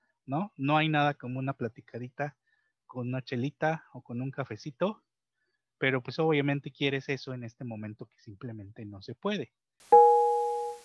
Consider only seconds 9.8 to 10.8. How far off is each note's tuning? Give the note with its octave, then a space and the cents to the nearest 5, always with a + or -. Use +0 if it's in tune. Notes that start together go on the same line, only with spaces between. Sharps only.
A#4 +40 G#5 +0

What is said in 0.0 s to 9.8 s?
¿no? No hay nada como una platicadita con una chelita o con un cafecito, pero pues obviamente quieres eso en este momento que simplemente no se puede.